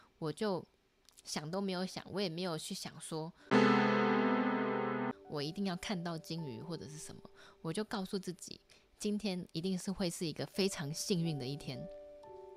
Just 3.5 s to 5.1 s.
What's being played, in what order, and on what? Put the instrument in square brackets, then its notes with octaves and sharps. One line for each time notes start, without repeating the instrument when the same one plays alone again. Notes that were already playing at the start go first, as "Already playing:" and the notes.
[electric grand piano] C3 G#3 B3 A4